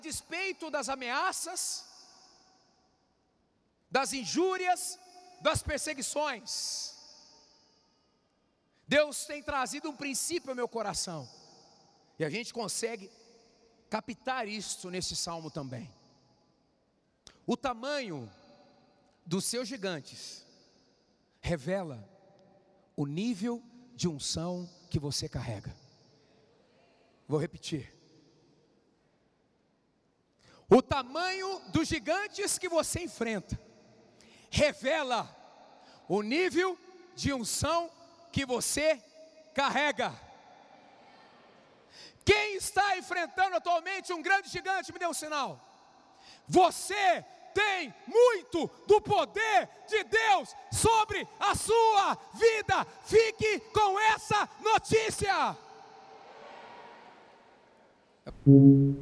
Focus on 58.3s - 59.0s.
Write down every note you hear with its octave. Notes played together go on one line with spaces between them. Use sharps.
C#3